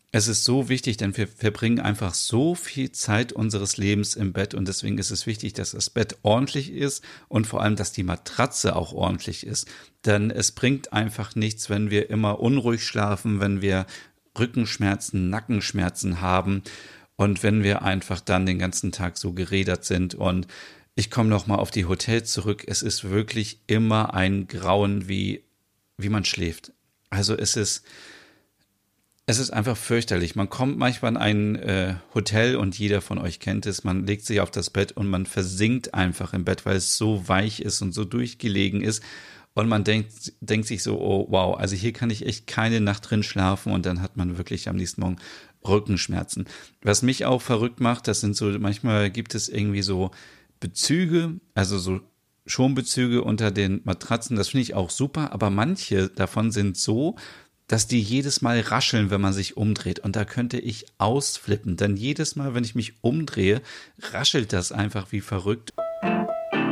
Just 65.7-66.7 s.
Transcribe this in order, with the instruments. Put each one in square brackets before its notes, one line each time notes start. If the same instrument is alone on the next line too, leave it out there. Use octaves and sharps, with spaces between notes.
[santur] E5
[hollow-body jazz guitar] G2 F3 A3 [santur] F5
[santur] E5
[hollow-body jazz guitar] C3 E3 A3 D4 G4 [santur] D5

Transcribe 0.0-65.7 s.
Es ist so wichtig, denn wir verbringen einfach so viel Zeit unseres Lebens im Bett und deswegen ist es wichtig, dass das Bett ordentlich ist und vor allem, dass die Matratze auch ordentlich ist. Denn es bringt einfach nichts, wenn wir immer unruhig schlafen, wenn wir Rückenschmerzen, Nackenschmerzen haben und wenn wir einfach dann den ganzen Tag so gerädert sind und ich komme noch mal auf die Hotels zurück. Es ist wirklich immer ein Grauen, wie wie man schläft. Also es ist es ist einfach fürchterlich. Man kommt manchmal in ein äh, Hotel und jeder von euch kennt es. Man legt sich auf das Bett und man versinkt einfach im Bett, weil es so weich ist und so durchgelegen ist. Und man denkt, denkt sich so, oh wow, also hier kann ich echt keine Nacht drin schlafen und dann hat man wirklich am nächsten Morgen Rückenschmerzen. Was mich auch verrückt macht, das sind so, manchmal gibt es irgendwie so Bezüge, also so Schonbezüge unter den Matratzen, das finde ich auch super, aber manche davon sind so, dass die jedes Mal rascheln, wenn man sich umdreht. Und da könnte ich ausflippen. Denn jedes Mal, wenn ich mich umdrehe, raschelt das einfach wie verrückt.